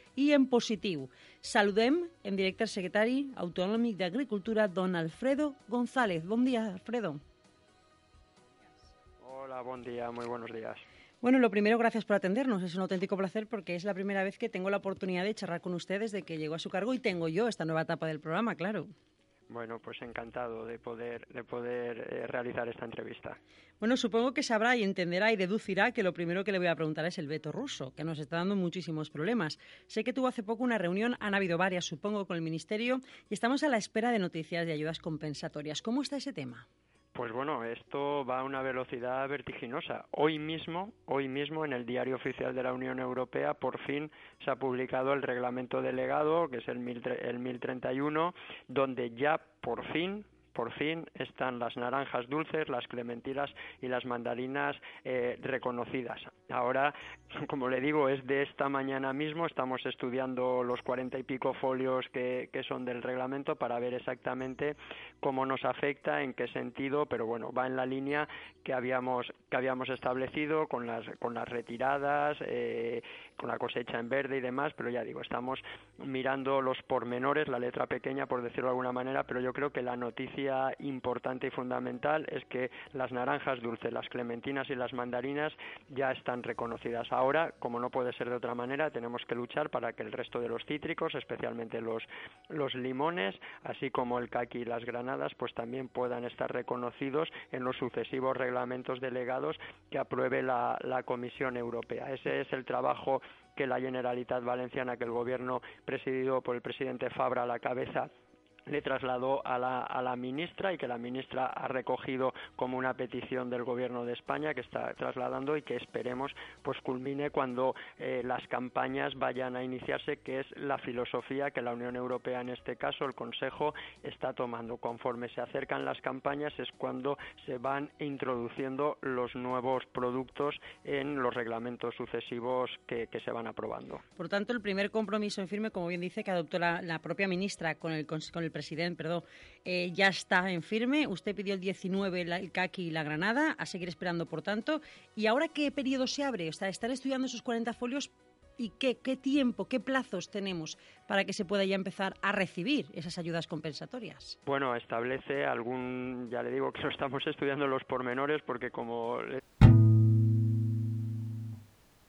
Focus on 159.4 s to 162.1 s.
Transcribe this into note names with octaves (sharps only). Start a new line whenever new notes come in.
A2 B3